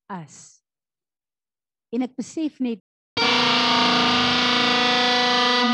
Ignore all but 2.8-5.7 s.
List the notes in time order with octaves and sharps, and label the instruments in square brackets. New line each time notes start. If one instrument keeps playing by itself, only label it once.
[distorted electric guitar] B3 A#4